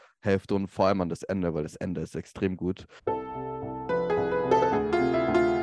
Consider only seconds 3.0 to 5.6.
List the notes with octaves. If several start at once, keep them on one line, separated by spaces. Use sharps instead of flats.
C2 A4
C3
C2
F3 B4
G#4
C2
B4
C3
A4
A4
D2 G#4
F4
C3
E4
D2
F4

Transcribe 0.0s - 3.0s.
Hälfte und vor allem an das Ende, weil das Ende ist extrem gut.